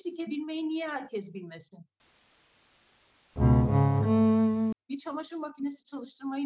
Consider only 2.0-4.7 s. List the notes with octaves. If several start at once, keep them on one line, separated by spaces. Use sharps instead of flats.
C#2 B2
G#2 C#3
A3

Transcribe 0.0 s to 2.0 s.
dikebilmeyi niye herkes bilmesin?